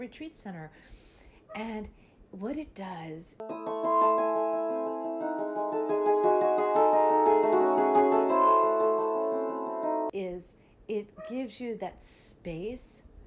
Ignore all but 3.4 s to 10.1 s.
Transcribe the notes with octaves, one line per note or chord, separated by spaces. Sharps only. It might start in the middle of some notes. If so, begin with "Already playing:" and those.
Already playing: A3
E4 D#6
A3 C#6
E4 C6
A3 A5
E4 G#5
A3
E4
C4
A3
E4
D#4 F#5
G#3
G#3
D#4 A4
G#3 G#4
G#3 G#4
G#3 F#4
G#3 F#4
G#3 G#4
D#4 A4
D#4
D#4
A3 G#4
A3
F#4
C#4
C#4 G#4
C#4 G#4
A3 A4
E4 C5
A3
A3
A3 A4
A3
C#4
C4
A3
C4
D#4